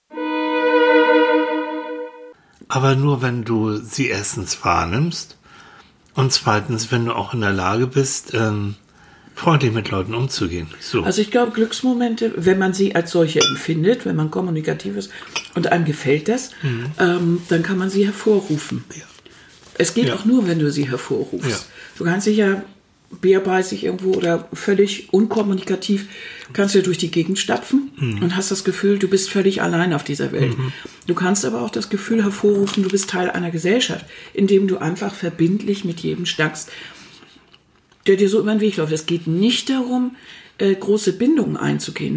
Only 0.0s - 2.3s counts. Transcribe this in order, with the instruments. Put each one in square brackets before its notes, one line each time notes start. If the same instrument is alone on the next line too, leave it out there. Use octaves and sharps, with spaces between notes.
[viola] D#4 B4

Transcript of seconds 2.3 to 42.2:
aber nur wenn du sie erstens wahrnimmst und zweitens, wenn du auch in der Lage bist, ähm, freundlich mit Leuten umzugehen. So. Also ich glaube, Glücksmomente, wenn man sie als solche empfindet, wenn man kommunikativ ist und einem gefällt das, ähm, dann kann man sie hervorrufen. Ja. Es geht Ja. auch nur, wenn du sie hervorrufst. Ja. Du kannst dich ja bärbeißig irgendwo oder völlig unkommunikativ, kannst du durch die Gegend stapfen Mhm. und hast das Gefühl, du bist völlig allein auf dieser Welt. Du kannst aber auch das Gefühl hervorrufen, du bist Teil einer Gesellschaft, indem du einfach verbindlich mit jedem schnackst, der dir so über den Weg läuft. Es geht nicht darum, äh, große Bindungen einzugehen.